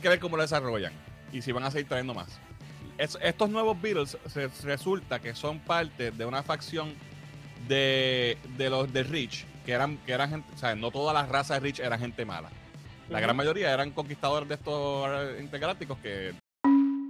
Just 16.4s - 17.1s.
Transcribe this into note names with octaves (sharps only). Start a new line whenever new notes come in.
C#4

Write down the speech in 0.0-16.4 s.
que ver cómo lo desarrollan y si van a seguir trayendo más. Es- estos nuevos Beatles se- resulta que son parte de una facción de, de los de Rich, que eran, que eran gente, o sea, no toda la raza de Rich era gente mala. La gran mayoría eran conquistadores de estos eh, intergalácticos que